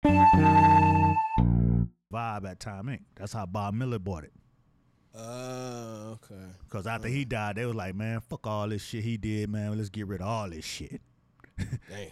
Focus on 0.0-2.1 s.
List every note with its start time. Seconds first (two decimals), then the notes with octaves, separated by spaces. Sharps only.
0.05 F#2 D4 A5
0.33 F#2 D#3
1.38 A#1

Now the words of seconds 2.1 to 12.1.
Vibe at Time Inc. That's how Bob Miller bought it. Uh, okay. Cause after he died, they was like, man, fuck all this shit he did, man. Let's get rid of all this shit. Damn.